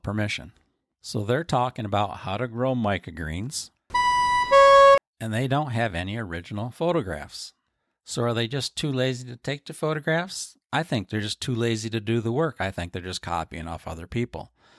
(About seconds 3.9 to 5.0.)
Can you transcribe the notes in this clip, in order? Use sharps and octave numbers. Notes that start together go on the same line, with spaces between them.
B5
C#5